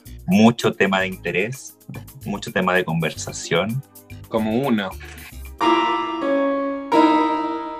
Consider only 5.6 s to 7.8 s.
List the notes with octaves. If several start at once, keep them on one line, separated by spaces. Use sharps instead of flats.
E4 F4 A#5 D6
C#4
D#4 E4 A#4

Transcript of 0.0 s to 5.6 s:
Mucho tema de interés, mucho tema de conversación. Como uno.